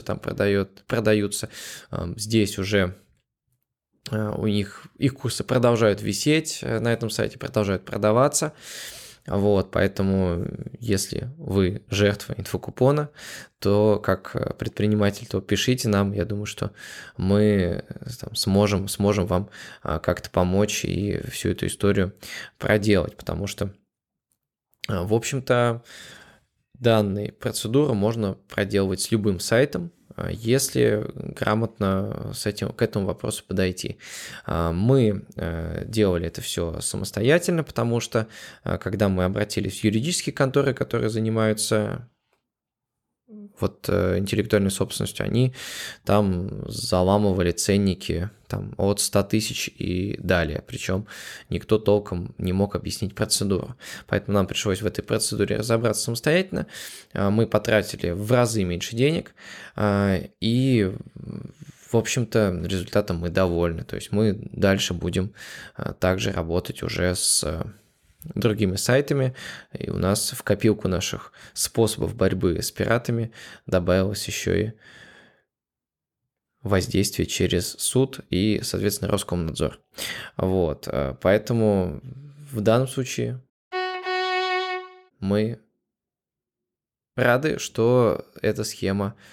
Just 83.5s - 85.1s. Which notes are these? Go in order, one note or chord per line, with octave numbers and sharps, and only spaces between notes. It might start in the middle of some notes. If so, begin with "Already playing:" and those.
F#4
F#4